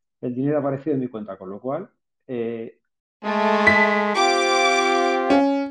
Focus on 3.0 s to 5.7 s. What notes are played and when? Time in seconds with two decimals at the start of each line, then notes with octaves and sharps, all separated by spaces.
3.25 G#3 A3
3.67 B6
4.15 C4 F4 G4 D6
5.30 C#4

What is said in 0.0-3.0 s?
el dinero ha aparecido en mi cuenta, con lo cual, eh,